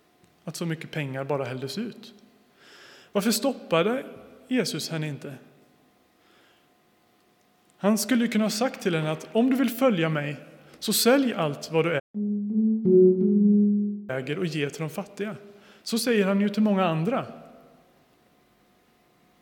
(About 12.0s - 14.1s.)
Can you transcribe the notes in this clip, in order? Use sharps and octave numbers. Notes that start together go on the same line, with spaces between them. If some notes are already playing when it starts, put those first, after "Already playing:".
G#3
A3
F#3
G#3